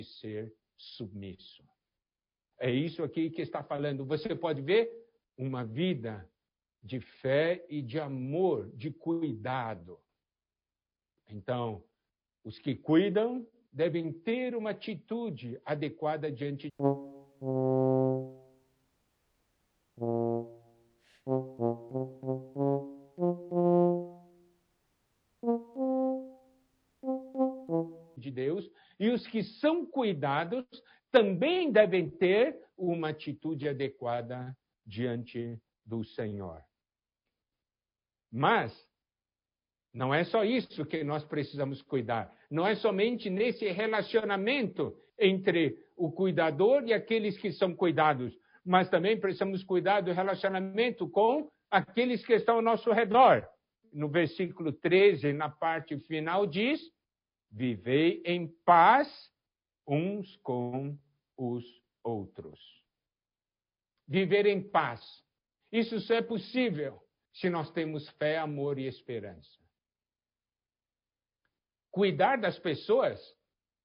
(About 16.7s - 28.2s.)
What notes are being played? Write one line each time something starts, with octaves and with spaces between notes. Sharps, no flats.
C#3
C3
A#2
C3
A#2
C3
C3
C#3
F3
F3
A#3
C4
C4
C4
E3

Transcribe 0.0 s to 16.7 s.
ser submisso. É isso aqui que está falando. Você pode ver uma vida de fé e de amor, de cuidado. Então, os que cuidam devem ter uma atitude adequada diante